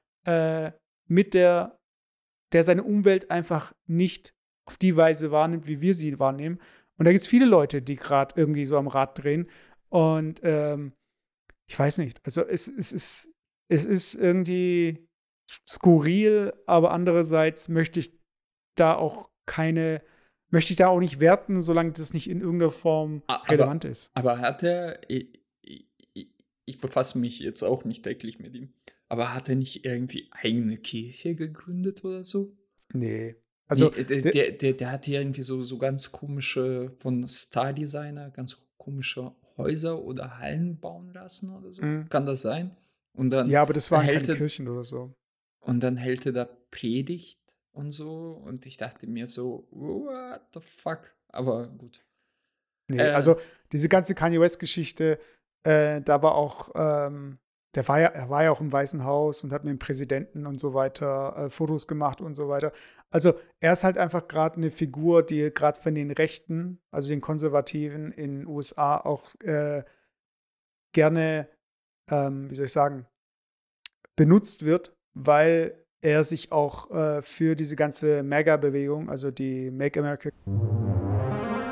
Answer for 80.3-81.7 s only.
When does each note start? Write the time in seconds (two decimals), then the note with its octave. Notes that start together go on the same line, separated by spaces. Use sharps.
80.47 G2
80.56 A#2
80.65 G#2
80.74 A#2
80.83 G2
80.92 F2
81.01 G2
81.10 G#2
81.19 C3
81.31 G#3
81.43 A#3
81.56 C4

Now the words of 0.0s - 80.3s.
äh, mit der, der seine Umwelt einfach nicht auf die Weise wahrnimmt, wie wir sie wahrnehmen. Und da gibt es viele Leute, die gerade irgendwie so am Rad drehen. Und ähm, ich weiß nicht. Also es, es, ist, es ist irgendwie skurril, aber andererseits möchte ich da auch keine, möchte ich da auch nicht werten, solange das nicht in irgendeiner Form aber- relevant ist. Aber hat er, ich, ich, ich befasse mich jetzt auch nicht täglich mit ihm, aber hat er nicht irgendwie eigene Kirche gegründet oder so? Nee. Also, nee, der, der, der, der hat ja irgendwie so, so ganz komische, von Star Designer, ganz komische Häuser oder Hallen bauen lassen oder so. Mhm. Kann das sein? Und dann, ja, aber das waren keine er- Kirchen oder so. und dann hält er da Predigt und so. Und ich dachte mir so, what the fuck? Aber gut. Nee, Äh. also diese ganze Kanye West-Geschichte, äh, da war auch, ähm, der war ja, er war ja auch im Weißen Haus und hat mit dem Präsidenten und so weiter äh, Fotos gemacht und so weiter. Also er ist halt einfach gerade eine Figur, die gerade von den Rechten, also den Konservativen in den USA auch äh, gerne, ähm, wie soll ich sagen, benutzt wird, weil er sich auch äh, für diese ganze MAGA-Bewegung, also die Make America